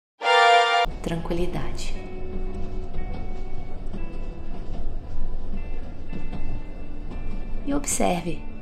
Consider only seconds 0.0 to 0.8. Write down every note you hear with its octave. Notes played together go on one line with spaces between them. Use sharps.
A#4 B4 F5 G5 D6 A6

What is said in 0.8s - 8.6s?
tranquilidade. E observe